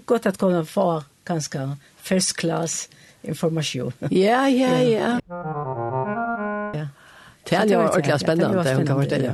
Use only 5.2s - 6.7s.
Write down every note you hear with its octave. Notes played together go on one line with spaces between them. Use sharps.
F3
D#3
D3
C3
A#2
C3
G#3
A#3
A#3
G#3